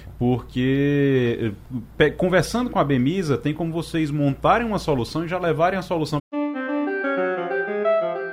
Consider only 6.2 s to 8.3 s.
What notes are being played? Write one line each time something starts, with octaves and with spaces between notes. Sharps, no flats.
D4
C4
D4
G4
C#4
F#3
F3
G4
G#3
E5
F3
G4